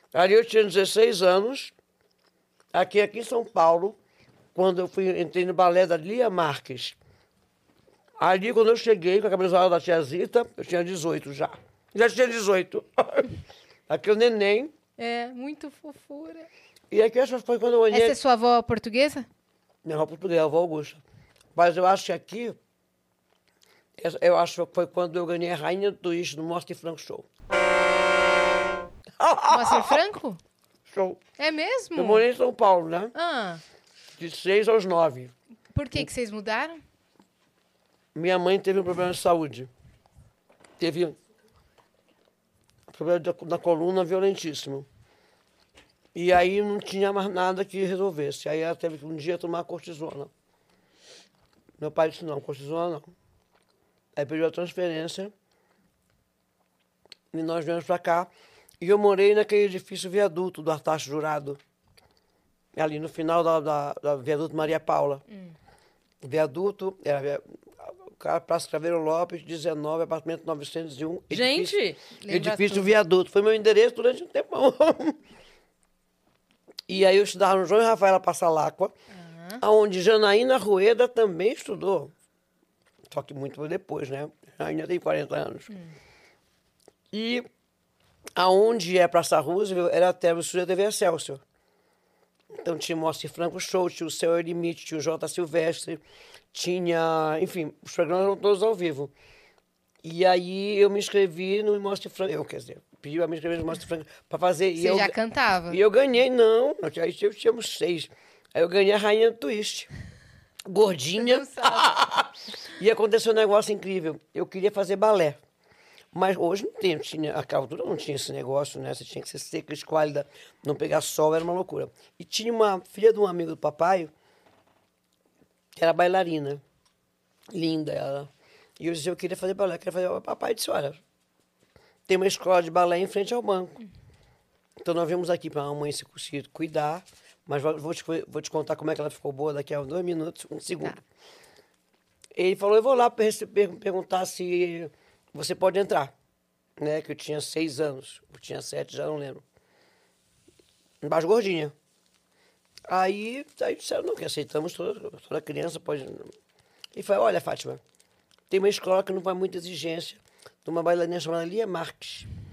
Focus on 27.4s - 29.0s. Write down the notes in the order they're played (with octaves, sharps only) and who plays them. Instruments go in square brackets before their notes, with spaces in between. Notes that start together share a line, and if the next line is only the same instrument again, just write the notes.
[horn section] F3 F#3 D4 A#4 C5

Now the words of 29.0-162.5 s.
Moacir Franco? Show. É mesmo? Eu morei em São Paulo, né? Ah, De 6 aos 9. por que, que vocês mudaram? Minha mãe teve um problema de saúde. Teve um problema na coluna violentíssimo. E aí não tinha mais nada que resolvesse. Aí ela teve que um dia tomar cortisona. Meu pai disse, não, cortisona não. Aí pediu a transferência e nós viemos para cá. E eu morei naquele edifício viaduto do Artacho Jurado. Ali no final da, da, da viaduto Maria Paula. Viaduto, era Praça Craveiro Lopes, 19, apartamento 901. Gente! edifício, edifício viaduto. Foi meu endereço durante um tempão. e aí eu estudava no João e Rafaela Passalacqua, onde Janaína Rueda também estudou. Só que muito depois, né? Ainda tem 40 anos. E aonde é Praça Roosevelt era até o estúdio da TV Excelsior. Então tinha o Moacir Franco Show, tinha o Céu é Limite, tinha o J. Silvestre, tinha... Enfim, os programas eram todos ao vivo. E aí eu me inscrevi no Moacir Franco... Eu, quer dizer, pedi pra me inscrever no Moacir Franco para fazer... e Você eu, já cantava? E eu ganhei, não. Aí eu tínhamos seis. Aí eu ganhei a Rainha do Twist. Gordinha. E aconteceu um negócio incrível. Eu queria fazer balé. Mas hoje não tem, tinha, aquela altura não tinha esse negócio, né? Você tinha que ser seca, esquálida, não pegar sol, era uma loucura. E tinha uma filha de um amigo do papai, que era bailarina. Linda ela. E eu disse, eu queria fazer balé, eu queria fazer. O papai disse, olha, tem uma escola de balé em frente ao banco. Então nós viemos aqui para a mamãe se conseguir cuidar, mas vou te, vou te contar como é que ela ficou boa daqui a dois minutos, um segundo. Ele falou, eu vou lá per- per- perguntar se você pode entrar. Né? Que eu tinha seis anos, eu tinha sete, já não lembro. Embaixo gordinha. Aí, aí disseram, não, que aceitamos toda, toda criança pode... Ele falou, olha, Fátima, tem uma escola que não vai muita exigência, de uma bailarina chamada Lia Marques.